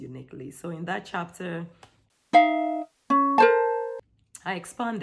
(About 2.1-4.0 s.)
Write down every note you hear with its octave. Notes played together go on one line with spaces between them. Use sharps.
D#4 E5 F5
C#4
A#4 C5 A5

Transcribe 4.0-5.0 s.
I expand